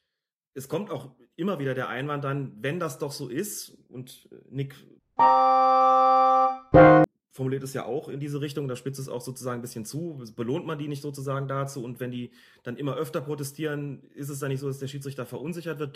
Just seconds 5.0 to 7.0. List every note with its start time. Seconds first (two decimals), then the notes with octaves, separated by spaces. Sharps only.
5.19 C4 A#5 D6
6.74 D#3 F#4 G4 C5 D#5 F5 C6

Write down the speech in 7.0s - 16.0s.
formuliert es ja auch in diese Richtung, da spitzt es auch sozusagen ein bisschen zu, belohnt man die nicht sozusagen dazu und wenn die dann immer öfter protestieren, ist es dann nicht so, dass der Schiedsrichter verunsichert wird.